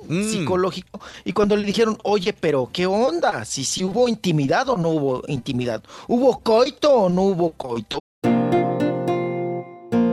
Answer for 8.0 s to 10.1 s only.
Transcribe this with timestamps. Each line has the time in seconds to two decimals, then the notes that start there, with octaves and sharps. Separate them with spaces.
8.24 C3 F3 A#3 D4 F4
8.52 F4
8.80 D4
9.08 F4
9.92 F3 A#3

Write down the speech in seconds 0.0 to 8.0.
Mm. Psicológico. Y cuando le dijeron, oye, pero ¿qué onda? Si, si hubo intimidad o no hubo intimidad. ¿Hubo coito o no hubo coito?